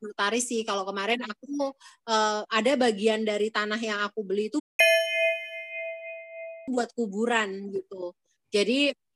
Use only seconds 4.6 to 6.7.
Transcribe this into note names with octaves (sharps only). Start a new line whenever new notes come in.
E5 C7 D#7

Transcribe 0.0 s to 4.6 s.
notaris sih. Kalau kemarin aku uh, ada bagian dari tanah yang aku beli itu